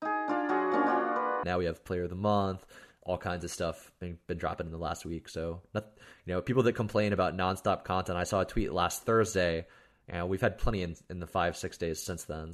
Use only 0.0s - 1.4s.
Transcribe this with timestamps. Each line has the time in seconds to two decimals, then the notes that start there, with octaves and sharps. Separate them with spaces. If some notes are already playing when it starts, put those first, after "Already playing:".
0.02 D#4 G#4
0.28 D4 F4 D5
0.49 F#3 F#4 G#4
0.72 F3 A#3 C#4 D4
0.87 D4 F4 F#4
1.16 B4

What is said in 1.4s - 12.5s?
Now we have player of the month all kinds of stuff been, been dropping in the last week. So, not, you know, people that complain about nonstop content. I saw a tweet last Thursday and we've had plenty in, in the five six days since then.